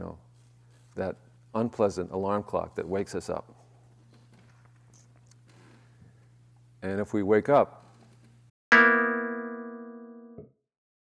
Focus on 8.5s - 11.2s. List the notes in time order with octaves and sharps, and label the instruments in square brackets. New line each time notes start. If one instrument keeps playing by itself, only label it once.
[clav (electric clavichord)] A#3 B3 E4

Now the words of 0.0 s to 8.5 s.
know, that unpleasant alarm clock that wakes us up. And if we wake up,